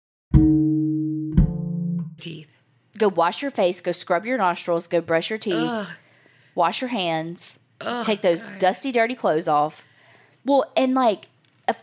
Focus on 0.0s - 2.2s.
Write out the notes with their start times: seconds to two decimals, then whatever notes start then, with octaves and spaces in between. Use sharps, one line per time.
0.34 D3 D#4
1.37 D3 F3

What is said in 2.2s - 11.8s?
teeth. Go wash your face, go scrub your nostrils, go brush your teeth, Ugh. wash your hands, Ugh, take those God. dusty, dirty clothes off. Well, and like, of